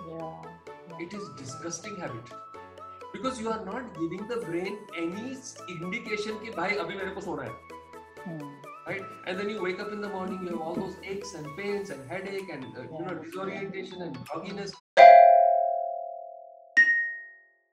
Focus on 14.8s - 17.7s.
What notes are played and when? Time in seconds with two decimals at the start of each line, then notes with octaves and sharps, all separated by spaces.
14.97 C5 C#5 E5 F5 G5
16.77 A#6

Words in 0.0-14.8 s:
Yeah. It is disgusting habit. Because you are not giving the brain any indication कि भाई अभी मेरे को सोना है Hmm. right? And then you wake up in the morning, you have all those aches and pains and headache and uh, you know Yeah. disorientation and grogginess.